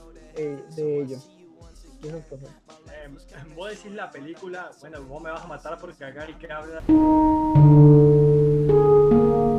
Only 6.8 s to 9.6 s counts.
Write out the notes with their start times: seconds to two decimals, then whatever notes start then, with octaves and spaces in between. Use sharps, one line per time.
6.89 D#4
7.55 D3
8.69 G#4
9.11 A#3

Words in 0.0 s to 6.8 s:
eh, de ello? Eh, vos decís la película, bueno, vos me vas a matar porque acá el que habla